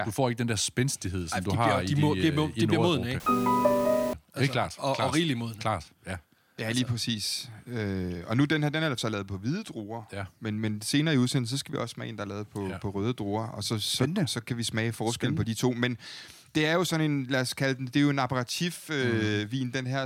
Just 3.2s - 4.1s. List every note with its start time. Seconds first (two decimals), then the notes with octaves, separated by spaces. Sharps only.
3.26 B2 G3 B3 D#6
3.46 B5
3.65 D5
3.85 D#5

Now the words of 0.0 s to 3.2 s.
Du får ikke den der spændstighed, som Ej, du de har bliver- i de må- de, de må- øh, i de bliver modne, ikke?